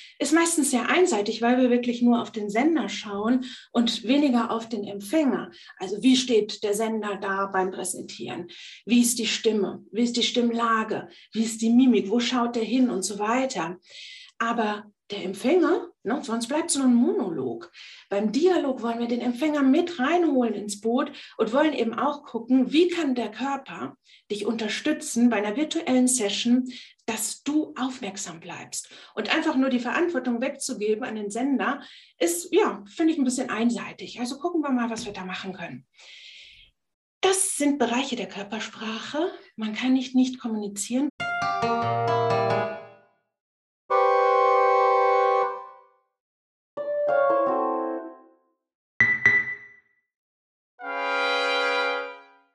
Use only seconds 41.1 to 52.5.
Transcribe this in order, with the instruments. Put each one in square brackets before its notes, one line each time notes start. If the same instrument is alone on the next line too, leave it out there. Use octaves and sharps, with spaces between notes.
[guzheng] F5
G4
A#3
A#2
E4
G3
G#3
[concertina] G4 B4 C5 D5 C#6
[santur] D5
C#5 F5 G5
E4 C5 C6 C#6
C4 F#4 A4
[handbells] B6
B6
[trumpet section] C#4 G#4 B4 F5 G5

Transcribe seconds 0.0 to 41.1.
ist meistens sehr einseitig, weil wir wirklich nur auf den Sender schauen und weniger auf den Empfänger. Also wie steht der Sender da beim Präsentieren? Wie ist die Stimme? Wie ist die Stimmlage? Wie ist die Mimik? Wo schaut der hin und so weiter? Aber der Empfänger, ne, sonst bleibt es nur ein Monolog. Beim Dialog wollen wir den Empfänger mit reinholen ins Boot und wollen eben auch gucken, wie kann der Körper dich unterstützen bei einer virtuellen Session, dass du aufmerksam bleibst. Und einfach nur die Verantwortung wegzugeben an den Sender, ist, ja, finde ich ein bisschen einseitig. Also gucken wir mal, was wir da machen können. Das sind Bereiche der Körpersprache. Man kann nicht nicht kommunizieren.